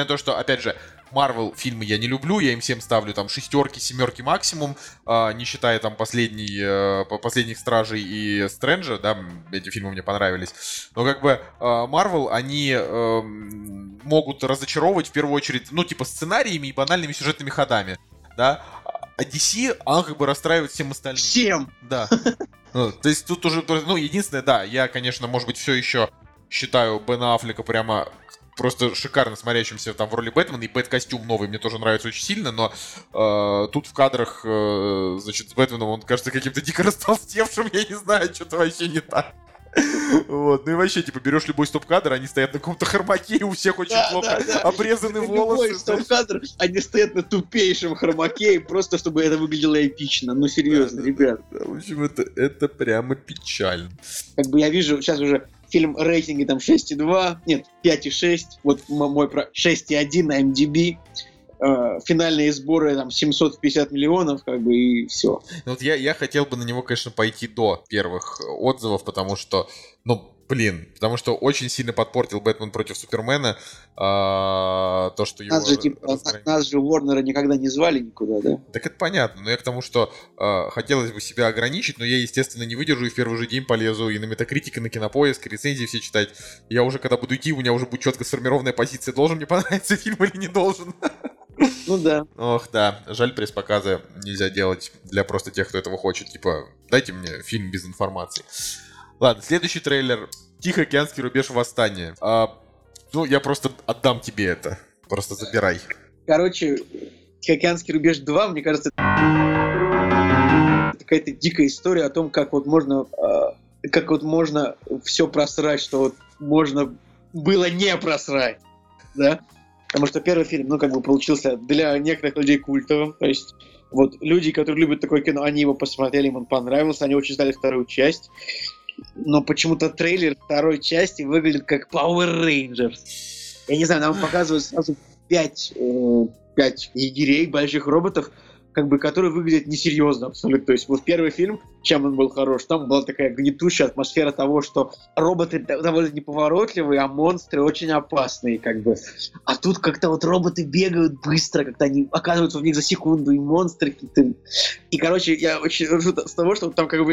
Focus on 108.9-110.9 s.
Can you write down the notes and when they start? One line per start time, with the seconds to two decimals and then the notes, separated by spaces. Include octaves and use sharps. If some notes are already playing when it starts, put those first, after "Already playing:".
108.98 G1
109.17 D#3
109.35 G#1
109.55 G#1
109.74 F#3
109.92 F#2
110.11 F#2
110.30 C3
110.49 D#3
110.67 F1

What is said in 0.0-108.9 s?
на то, что, опять же, Марвел фильмы я не люблю, я им всем ставлю там шестерки, семерки максимум, а, не считая там последний, э, по- последних Стражей и Стрэнджа, да, эти фильмы мне понравились. Но как бы Марвел, они эм, могут разочаровывать в первую очередь, ну, типа сценариями и банальными сюжетными ходами, да. А DC, она как бы расстраивает всем остальным. Всем! Да. Ну, то есть тут уже, ну, единственное, да, я, конечно, может быть, все еще считаю Бена Аффлека прямо просто шикарно смотрящимся там в роли Бэтмена, и Бэт-костюм новый мне тоже нравится очень сильно, но э, тут в кадрах, э, значит, с Бэтменом он кажется каким-то дико растолстевшим, я не знаю, что-то вообще не так. Вот, ну и вообще, типа, берешь любой стоп-кадр, они стоят на каком-то хромаке, и у всех очень Да, плохо да, да. обрезаны Любой волосы. стоп-кадр, они стоят на тупейшем хромаке, просто чтобы это выглядело эпично. Ну, серьезно, Да, ребят. Да, В общем, это, это прямо печально. Как бы я вижу сейчас уже фильм рейтинги там 6,2, нет, 5,6, вот мой про 6,1 на MDB. Э, финальные сборы там 750 миллионов, как бы, и все. Ну вот я, я хотел бы на него, конечно, пойти до первых отзывов, потому что, ну, блин, потому что очень сильно подпортил Бэтмен против Супермена а, то, что его... Нас же, типа, распространили. нас же Уорнера никогда не звали никуда, да? Так это понятно, но я к тому, что а, хотелось бы себя ограничить, но я, естественно, не выдержу и в первый же день полезу и на Метакритик, и на Кинопоиск, и рецензии все читать. Я уже, когда буду идти, у меня уже будет четко сформированная позиция, должен мне понравиться фильм или не должен. Ну да. Ох, да, жаль, пресс-показы нельзя делать для просто тех, кто этого хочет. Типа, дайте мне фильм без информации. Ладно, следующий трейлер. Тихоокеанский рубеж восстания. А, ну, я просто отдам тебе это. Просто забирай. Короче, Тихоокеанский рубеж 2, мне кажется,